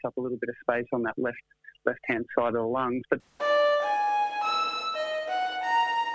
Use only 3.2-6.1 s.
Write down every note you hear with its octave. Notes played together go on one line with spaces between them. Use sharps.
D5
G#5
E6
D#5
F#5
A#5